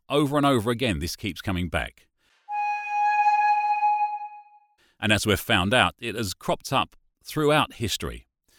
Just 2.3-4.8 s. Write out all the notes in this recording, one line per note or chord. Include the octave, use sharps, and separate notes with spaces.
G#5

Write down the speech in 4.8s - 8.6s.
And as we've found out, it has cropped up throughout history,